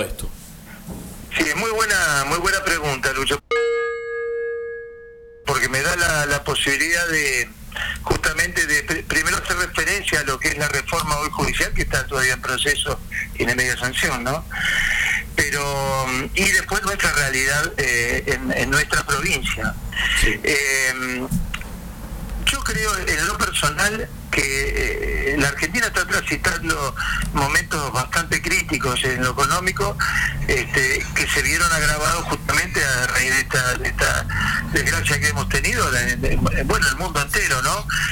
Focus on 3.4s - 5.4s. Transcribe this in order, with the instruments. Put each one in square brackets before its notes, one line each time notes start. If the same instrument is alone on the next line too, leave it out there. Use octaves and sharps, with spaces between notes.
[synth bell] A#4 G#6